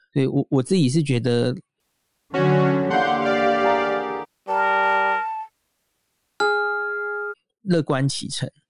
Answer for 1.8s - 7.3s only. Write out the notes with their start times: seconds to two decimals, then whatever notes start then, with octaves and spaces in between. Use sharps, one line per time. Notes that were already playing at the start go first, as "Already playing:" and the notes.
2.34 D3 F#3 C#4 F#4 C#5
2.90 D3 A#3 E4 G4 F#5 C6 G6
3.21 D5 F5
3.64 G#4 A#4 A#5
4.48 G3 A#4 A5
6.40 G#4 F6